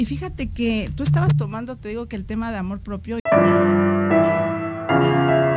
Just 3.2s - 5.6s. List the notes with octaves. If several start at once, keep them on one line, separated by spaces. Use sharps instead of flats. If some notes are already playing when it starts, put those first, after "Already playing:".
E5
G2 F3 D5
A2 E3 E5
E2 C#3 F3 F5
E5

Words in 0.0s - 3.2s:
fíjate que tú estabas tomando, te digo que el tema de amor propio,